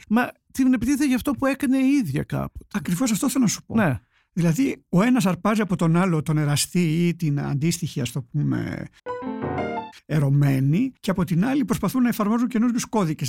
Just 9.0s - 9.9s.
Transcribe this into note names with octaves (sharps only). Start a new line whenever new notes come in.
B4 B5
A3 C4
F#1 B2 D3 F#4
G3 A#3 D#4 F5
A5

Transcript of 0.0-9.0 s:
Μα την επιτίθεται για αυτό που έκανε η ίδια κάποτε. Ακριβώς αυτό θέλω να σου πω. Ναι. Δηλαδή, ο ένας αρπάζει από τον άλλο τον εραστή ή την αντίστοιχη, ας το πούμε,